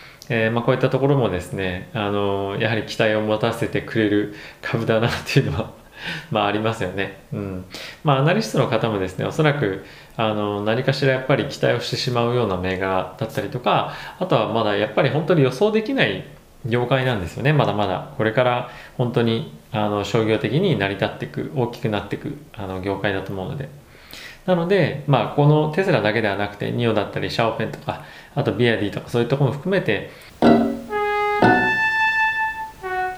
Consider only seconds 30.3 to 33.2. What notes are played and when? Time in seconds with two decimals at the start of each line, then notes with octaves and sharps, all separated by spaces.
30.42 D#2 C#3 E5
30.91 G#4
31.42 B1 F#5 A5
32.83 F#4